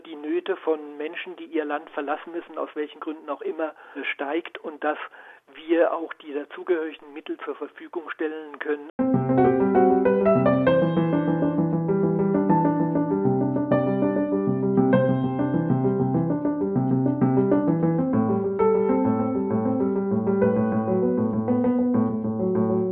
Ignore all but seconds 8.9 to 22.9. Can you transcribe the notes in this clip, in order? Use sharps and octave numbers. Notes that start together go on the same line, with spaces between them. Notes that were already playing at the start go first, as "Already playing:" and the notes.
C4
C3
C4
F#4
C4 G4
G3
C4 F#4
G3
G3 B4
G3
E5
C3
C4 D5
E3 C5
E3
E3
D4
E3
D4
E3
E3
G3
E3
G3
D4
E3 A5
D4
E3
D4
G3
C3
D4
D4
C3 D5
G3
D4
D4
G3
C3
G3
C3
C3 C5
C3
C3
D4
E3
C3
G3
C3
E3
D4
D4
G3
C3
C3
D4
C3
G3
D4
E3
E3
C4
A2
G3
G3
G3 A4
G3
C4
A2
C4
G3
A2
C4
G3
G3
A2
G3
A2 B4
A2
A2
F#3
B3
A2
A2
B3
B3
B3
A2
A2
A2
F#3
A2
F#3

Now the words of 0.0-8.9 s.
die Nöte von Menschen, die ihr Land verlassen müssen, aus welchen Gründen auch immer, steigt und dass wir auch die dazugehörigen Mittel zur Verfügung stellen können,